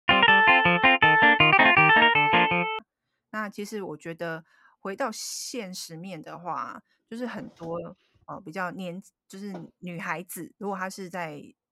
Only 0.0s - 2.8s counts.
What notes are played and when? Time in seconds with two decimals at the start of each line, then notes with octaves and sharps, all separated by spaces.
0.09 G3 C4 F4
0.23 A#4
0.28 G3 A4
0.47 C4 F4
0.65 F3
0.84 C4 F4
1.02 D#3 A4
1.22 A#3 D4
1.40 D#3 F4
1.53 G4
1.59 A3 C4 D#4
1.65 F4
1.77 D#3 G4
1.89 A4
1.96 A#3 D#4
2.02 A#4
2.15 D3 A4
2.33 F3 A#3 D4 F4
2.51 F3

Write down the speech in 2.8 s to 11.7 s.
嗯、那其实我觉得回到现实面的话，就是很多呃比较年就是女孩子，如果她是在